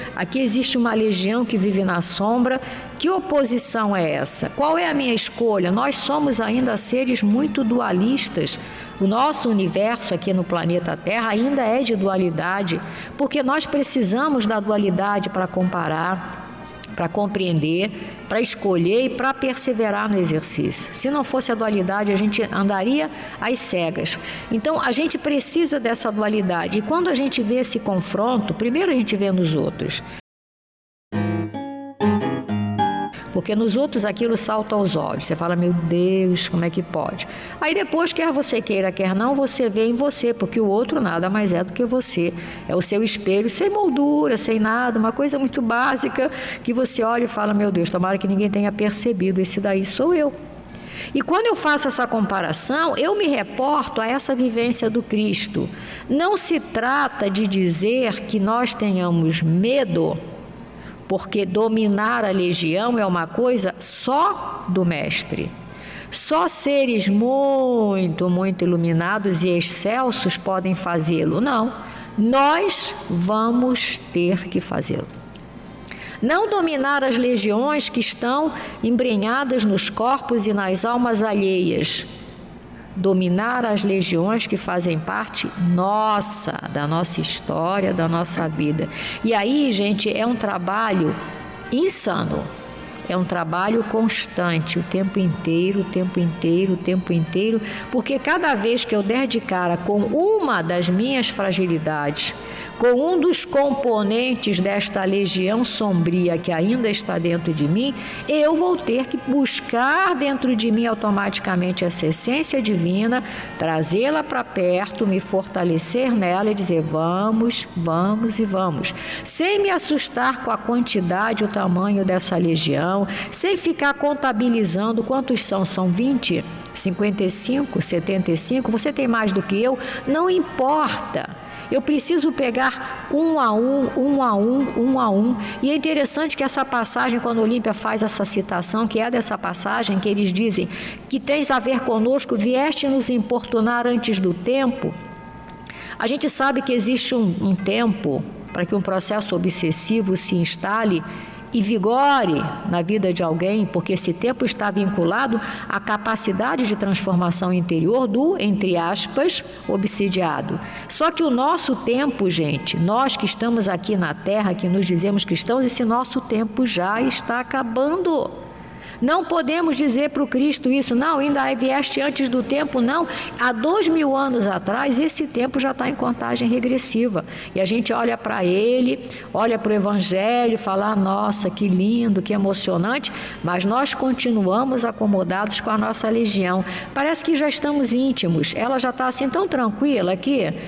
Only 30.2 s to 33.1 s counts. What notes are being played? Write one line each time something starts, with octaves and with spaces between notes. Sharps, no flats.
G#2 E3 F3
C#4
G2 A#2 G3 G#3 G#4 A5
C3 E3 C#4 G#4 G#5
G#2 F5
D#2 G3 D4 G#5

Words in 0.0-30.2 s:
aqui existe uma legião que vive na sombra. Que oposição é essa? Qual é a minha escolha? Nós somos ainda seres muito dualistas. O nosso universo aqui no planeta Terra ainda é de dualidade, porque nós precisamos da dualidade para comparar, para compreender para escolher e para perseverar no exercício. Se não fosse a dualidade, a gente andaria às cegas. Então, a gente precisa dessa dualidade. E quando a gente vê esse confronto, primeiro a gente vê nos outros,